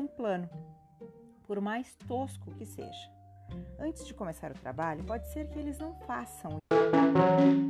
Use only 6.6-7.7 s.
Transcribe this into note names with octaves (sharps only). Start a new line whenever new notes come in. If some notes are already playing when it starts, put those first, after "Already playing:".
E3 A4
E3 C#4
E3 F#3
C#4